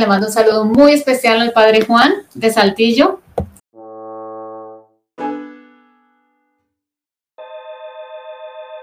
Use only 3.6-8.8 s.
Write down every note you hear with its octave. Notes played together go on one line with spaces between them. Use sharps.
A2
B3 D4 A4 B4 G#5
C5 D#5 A5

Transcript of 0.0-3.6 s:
Le mando un saludo muy especial al Padre Juan de Saltillo,